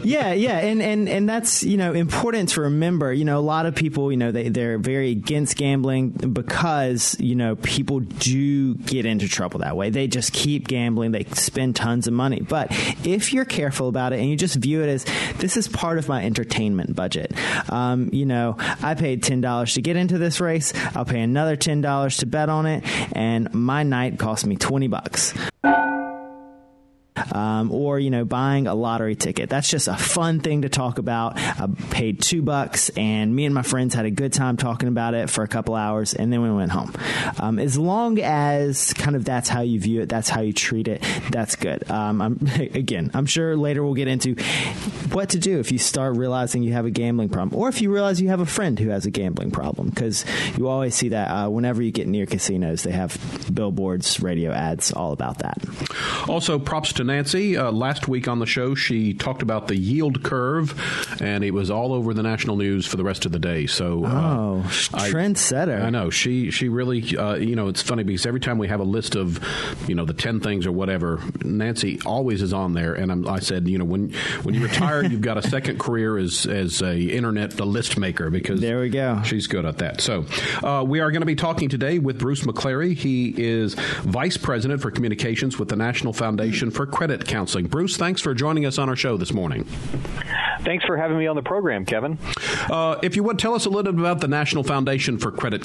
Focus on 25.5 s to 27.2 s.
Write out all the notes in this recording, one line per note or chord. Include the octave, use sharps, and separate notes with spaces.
C#4 C5 F5 F#5 A5 D6